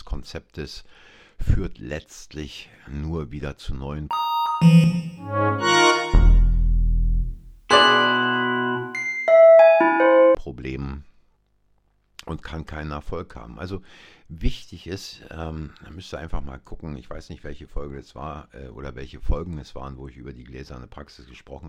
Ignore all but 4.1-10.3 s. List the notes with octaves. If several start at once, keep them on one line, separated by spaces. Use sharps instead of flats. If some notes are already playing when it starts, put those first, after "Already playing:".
A#5 D#6
E3 F3
G#2 C#4
D#3 F4 A#4 A#5 C#6 F#6
E1
B2 E4 G#4 D5 C6 F#6 F#7
C7
E5
G#5
E4
C5